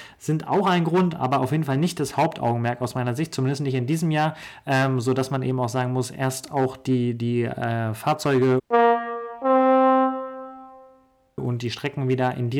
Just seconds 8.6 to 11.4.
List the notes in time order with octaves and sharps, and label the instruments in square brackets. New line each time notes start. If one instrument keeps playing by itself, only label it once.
[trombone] A#3
C4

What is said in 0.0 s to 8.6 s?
sind auch ein Grund, aber auf jeden Fall nicht das Hauptaugenmerk aus meiner Sicht, zumindest nicht in diesem Jahr, ähm, so man eben auch sagen muss, erst auch die, die äh, Fahrzeuge